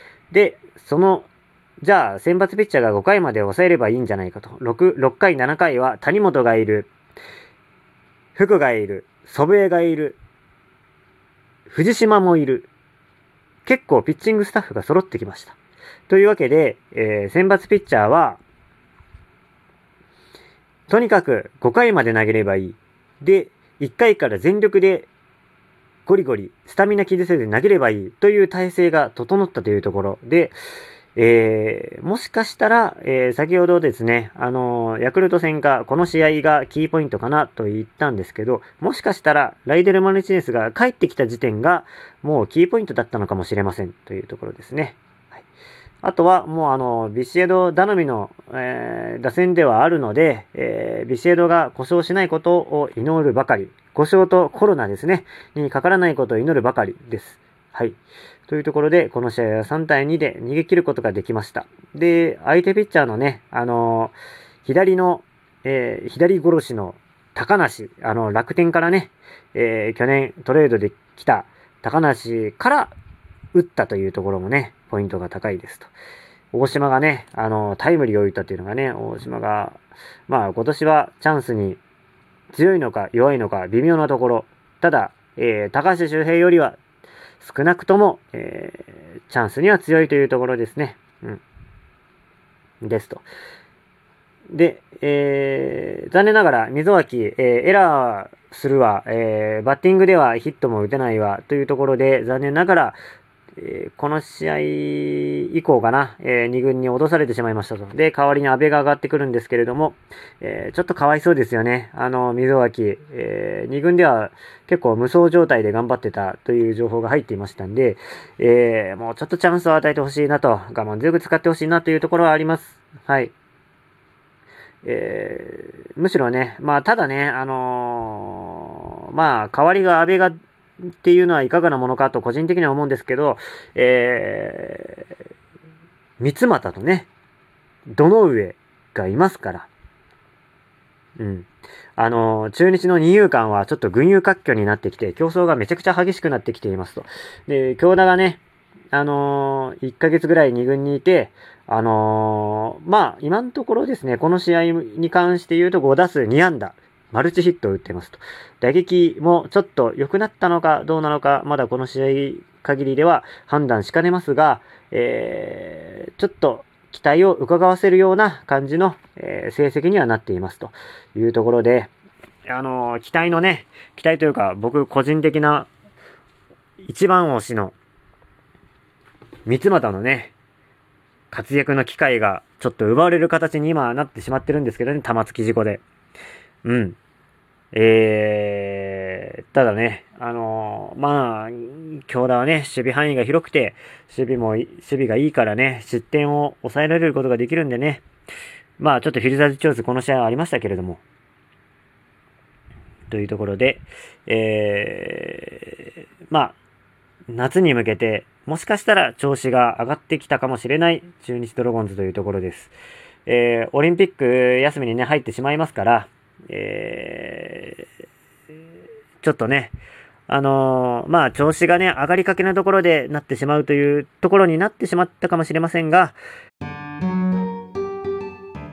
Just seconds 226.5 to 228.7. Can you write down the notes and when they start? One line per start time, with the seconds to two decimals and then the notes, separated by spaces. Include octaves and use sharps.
226.61 D3
227.01 F#3
227.32 A#4
227.75 G4
228.04 G4
228.21 A5
228.55 D2